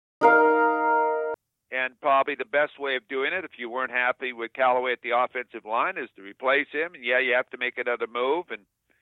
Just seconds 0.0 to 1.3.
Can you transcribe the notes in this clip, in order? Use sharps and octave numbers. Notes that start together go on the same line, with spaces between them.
D#4 A#4 F5